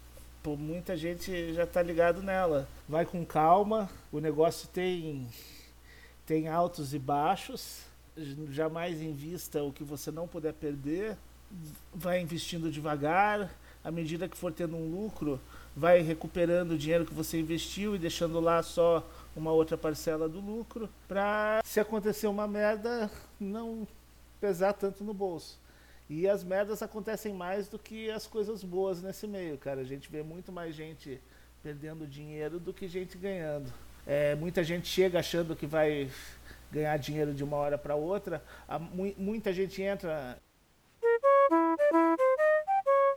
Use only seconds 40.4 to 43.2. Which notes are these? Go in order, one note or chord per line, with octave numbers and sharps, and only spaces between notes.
A#4
C#5
E4
D5
E4
C5
D#5
G5
C#5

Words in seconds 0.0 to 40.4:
muita gente já tá ligado nela. Vai com calma, o negócio tem tem altos e baixos. Jamais invista o que você não puder perder. Vai investindo devagar. À medida que for tendo um lucro, vai recuperando o dinheiro que você investiu e deixando lá só uma outra parcela do lucro, para se acontecer uma merda não pesar tanto no bolso. E as merdas acontecem mais do que as coisas boas nesse meio, cara. A gente vê muito mais gente perdendo dinheiro do que gente ganhando. É, muita gente chega achando que vai ganhar dinheiro de uma hora para outra. muita gente entra